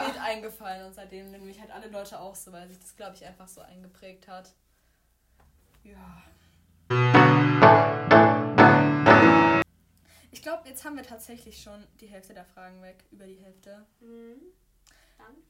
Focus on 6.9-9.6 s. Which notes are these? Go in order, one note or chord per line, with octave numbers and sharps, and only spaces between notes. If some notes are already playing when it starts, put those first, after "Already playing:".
Already playing: B2
D3 F#3 B3 F#4
A2 E3 A3 D4 A4
A2 E3 A3 D4 A4
A2 D3 F#3 B3 D4 A4
F#2 A2 F#3 B3 D4 A4
E3